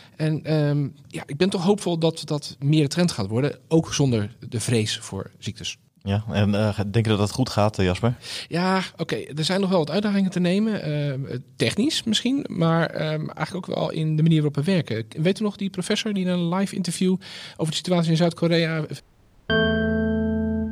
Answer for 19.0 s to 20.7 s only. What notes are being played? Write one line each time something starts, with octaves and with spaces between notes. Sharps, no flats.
E2 A3 G6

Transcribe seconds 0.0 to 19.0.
En um, ja, ik ben toch hoopvol dat dat meer de trend gaat worden. Ook zonder de vrees voor ziektes. Ja, en uh, denk je dat dat goed gaat, Jasper? Ja, oké. Okay. Er zijn nog wel wat uitdagingen te nemen. Uh, technisch misschien, maar um, eigenlijk ook wel in de manier waarop we werken. Weet u nog die professor die in een live interview over de situatie in Zuid-Korea